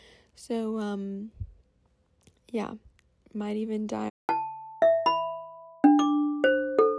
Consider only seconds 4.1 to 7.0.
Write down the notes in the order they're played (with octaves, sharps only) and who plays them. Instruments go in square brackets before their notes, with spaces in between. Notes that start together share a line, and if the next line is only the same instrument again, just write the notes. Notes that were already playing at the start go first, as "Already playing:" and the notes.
[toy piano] A5
E5
B5
D4
D6
C5
A4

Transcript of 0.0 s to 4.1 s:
So, um, yeah, might even die